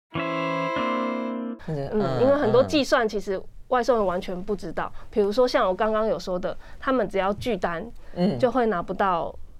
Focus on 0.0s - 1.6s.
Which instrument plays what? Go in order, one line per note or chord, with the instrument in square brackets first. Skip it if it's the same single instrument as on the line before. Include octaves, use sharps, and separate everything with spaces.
[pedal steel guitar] E3 C#4 E5 [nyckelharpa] E4 C5
[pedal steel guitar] A#3 C4 D4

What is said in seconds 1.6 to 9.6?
嗯，嗯，因为很多计算其实外送员完全不知道。比如说像我刚刚有说的，他们只要拒单，嗯，就会拿不到。